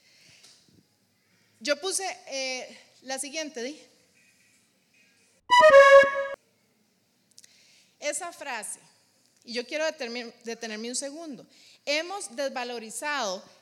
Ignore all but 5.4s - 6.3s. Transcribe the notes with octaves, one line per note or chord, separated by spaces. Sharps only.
B5
D#5
C#5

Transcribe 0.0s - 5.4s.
Yo puse eh, la siguiente, ¿di?